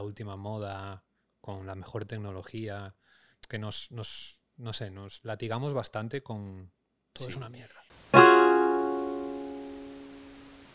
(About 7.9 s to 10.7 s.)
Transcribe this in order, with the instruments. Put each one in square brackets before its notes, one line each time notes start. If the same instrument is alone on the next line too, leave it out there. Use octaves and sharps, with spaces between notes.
[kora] C#4 F4 F#4 G#4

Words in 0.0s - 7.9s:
última moda, con la mejor tecnología, que nos, nos no sé, nos latigamos bastante con todo es una mierda.